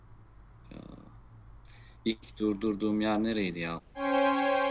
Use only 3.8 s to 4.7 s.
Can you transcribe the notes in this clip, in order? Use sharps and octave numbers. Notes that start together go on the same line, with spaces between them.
C#4 C5 C#5 G5 G#5 C6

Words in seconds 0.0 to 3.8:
Ya. İlk durdurduğum yer nereydi ya?